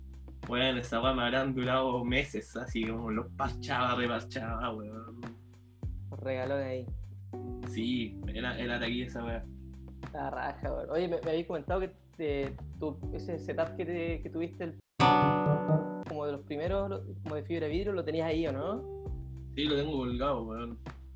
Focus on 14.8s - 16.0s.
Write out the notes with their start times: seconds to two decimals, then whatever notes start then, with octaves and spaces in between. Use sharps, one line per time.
15.00 C3 F#3 B3 D4
15.22 C#3
15.46 D3
15.69 D#3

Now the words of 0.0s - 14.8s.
Bueno, esa weá me habrán durado meses, así como los parchaba, reparchaba, weón. Los regalones ahí. Sí, era, era de aquí esa weá. La raja, weón. Oye, me, me habéis comentado que te- tu- ese setup que, te- que tuviste, el-